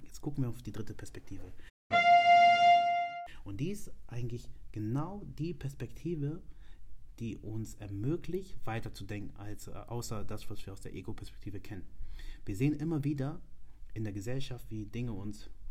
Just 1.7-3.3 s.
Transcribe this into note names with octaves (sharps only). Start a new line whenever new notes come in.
F5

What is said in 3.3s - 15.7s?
Und die ist eigentlich genau die Perspektive, die uns ermöglicht, weiterzudenken, als äh, außer das, was wir aus der Ego-Perspektive kennen. Wir sehen immer wieder in der Gesellschaft, wie Dinge uns